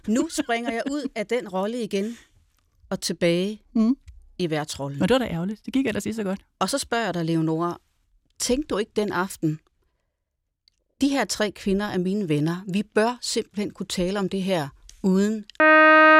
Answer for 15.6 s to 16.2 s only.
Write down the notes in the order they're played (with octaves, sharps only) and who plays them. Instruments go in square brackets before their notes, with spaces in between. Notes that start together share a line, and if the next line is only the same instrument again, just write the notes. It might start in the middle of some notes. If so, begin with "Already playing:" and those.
Already playing: [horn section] D#4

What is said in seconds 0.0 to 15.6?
nu springer jeg ud af den rolle igen og tilbage mm. i værtsrollen. Og det var da ærgerligt. Det gik ellers lige så godt. Og så spørger jeg dig, Leonora, tænkte du ikke den aften, de her tre kvinder er mine venner. Vi bør simpelthen kunne tale om det her, uden